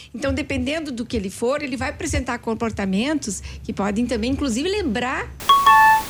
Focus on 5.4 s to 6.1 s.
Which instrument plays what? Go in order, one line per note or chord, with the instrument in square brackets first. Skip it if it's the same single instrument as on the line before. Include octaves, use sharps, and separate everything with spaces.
[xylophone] C#6
[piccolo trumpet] A5 [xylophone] C#6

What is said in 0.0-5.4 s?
Então, dependendo do que ele for, ele vai apresentar comportamentos que podem também, inclusive, lembrar